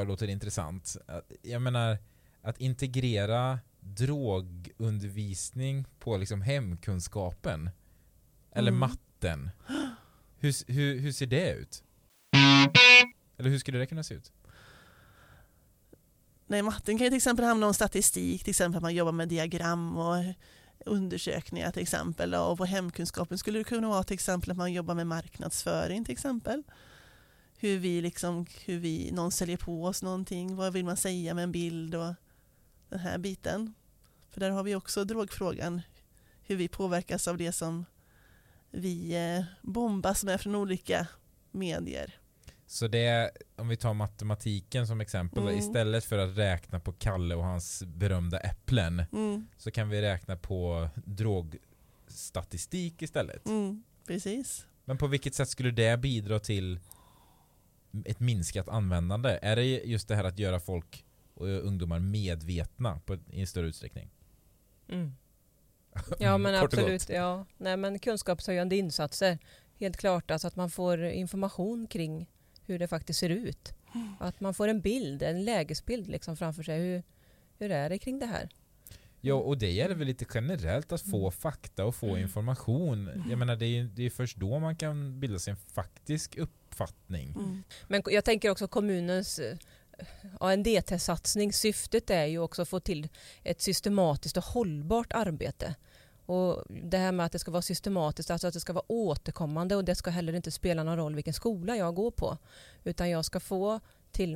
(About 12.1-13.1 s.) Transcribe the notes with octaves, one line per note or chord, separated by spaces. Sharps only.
C#3
B3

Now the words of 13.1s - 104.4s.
Eller hur skulle det kunna se ut? Nej, matten kan ju till exempel handla om statistik, till exempel att man jobbar med diagram och undersökningar till exempel. Och på hemkunskapen skulle det kunna vara till exempel att man jobbar med marknadsföring till exempel. Hur vi liksom, hur vi, någon säljer på oss någonting, vad vill man säga med en bild och den här biten. För där har vi också drogfrågan, hur vi påverkas av det som vi eh, bombas med från olika medier. Så det om vi tar matematiken som exempel, Mm. istället för att räkna på Kalle och hans berömda äpplen Mm, så kan vi räkna på drogstatistik istället. mm, precis. Men på vilket sätt skulle det bidra till ett minskat användande? Är det just det här att göra folk och ungdomar medvetna på, i en större utsträckning? Mm. Ja men absolut. Ja. Nej, men kunskapshöjande insatser. Helt klart alltså att man får information kring hur det faktiskt ser ut. Att man får en bild, en lägesbild liksom framför sig. Hur, hur är det kring det här? Ja, och det gäller väl lite generellt att få Mm. fakta och få Mm. information. Jag menar, det är ju det är först då man kan bilda sig en faktisk uppfattning. Mm. Men jag tänker också kommunens eh, ANDT-satsning, syftet är ju också att få till ett systematiskt och hållbart arbete. Och det här med att det ska vara systematiskt, alltså att det ska vara återkommande och det ska heller inte spela någon roll vilken skola jag går på. Utan jag ska få till